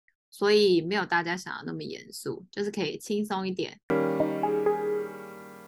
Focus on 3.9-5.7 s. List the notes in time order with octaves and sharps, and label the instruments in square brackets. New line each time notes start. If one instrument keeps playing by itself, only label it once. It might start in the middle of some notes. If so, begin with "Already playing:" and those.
Already playing: [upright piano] D#3 G3 A#3 C#4
[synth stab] D#4
G#4
G#4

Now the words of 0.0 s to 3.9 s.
所以没有大家想的那么严肃，就是可以轻松一点。